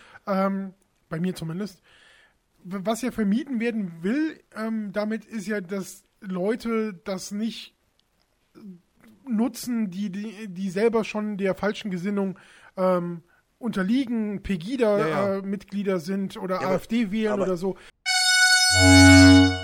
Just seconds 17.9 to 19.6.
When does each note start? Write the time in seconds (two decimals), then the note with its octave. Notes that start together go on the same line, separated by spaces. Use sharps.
18.07 F#5
18.72 F#2